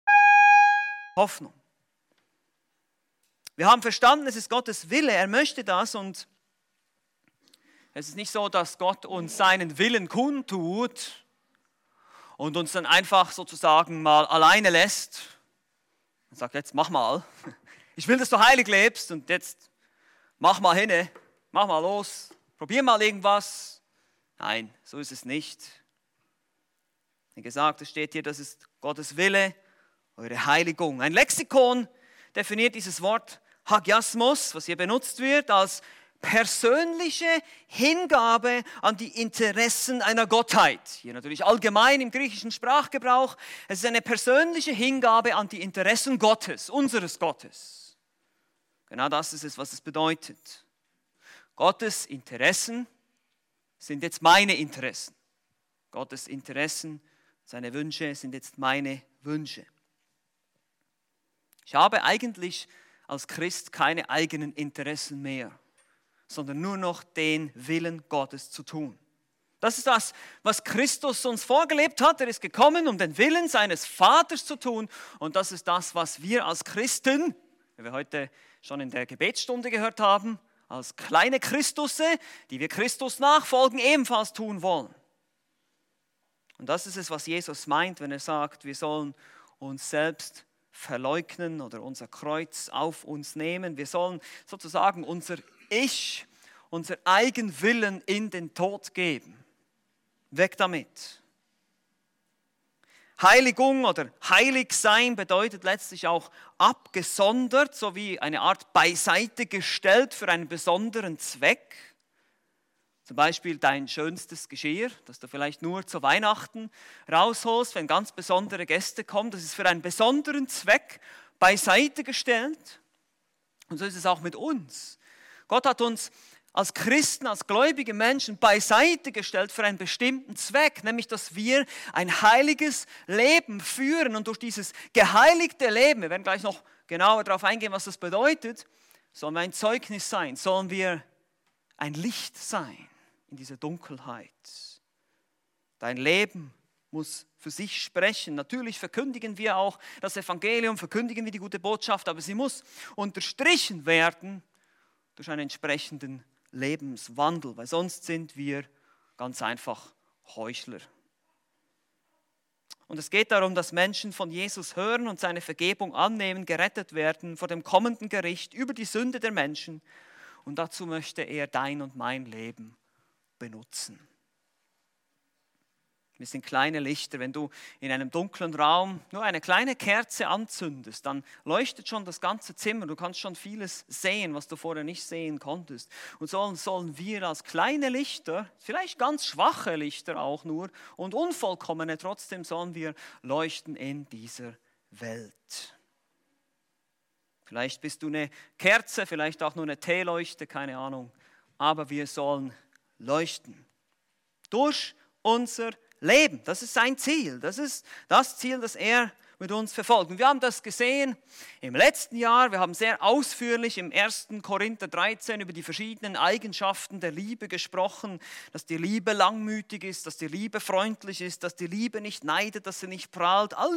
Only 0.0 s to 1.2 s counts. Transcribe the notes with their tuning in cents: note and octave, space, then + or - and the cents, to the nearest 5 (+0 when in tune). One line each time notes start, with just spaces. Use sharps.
G#5 -20